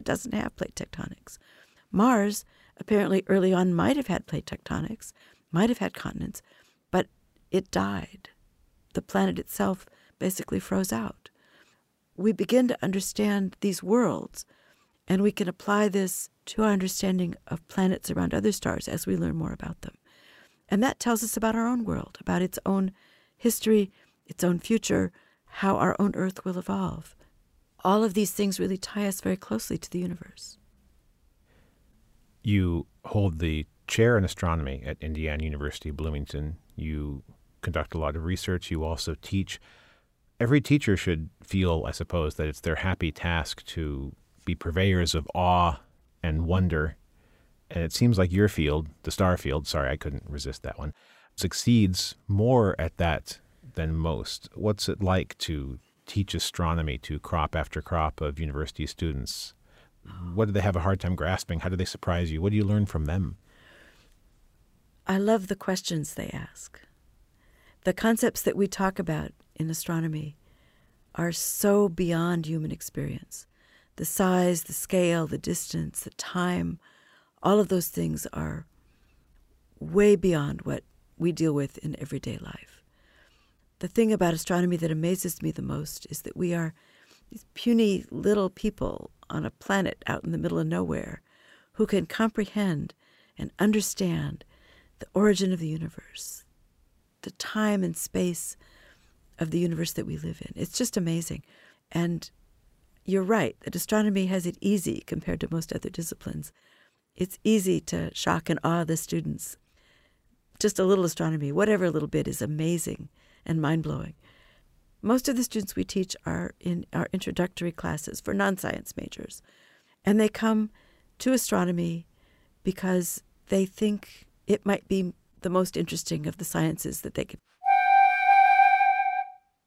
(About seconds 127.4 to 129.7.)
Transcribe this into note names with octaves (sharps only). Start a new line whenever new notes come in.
F#5 G5